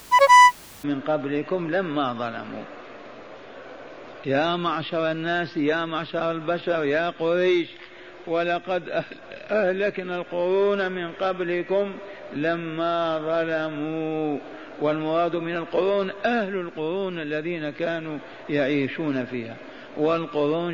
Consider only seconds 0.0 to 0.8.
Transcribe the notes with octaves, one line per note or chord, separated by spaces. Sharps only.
B5
C#5
B5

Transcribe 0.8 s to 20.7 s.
من قبلكم لما ظلموا. يا معشر الناس يا معشر البشر يا قريش ولقد أهلكنا القرون من قبلكم لما ظلموا. والمراد من القرون أهل القرون الذين كانوا يعيشون فيها. والقرون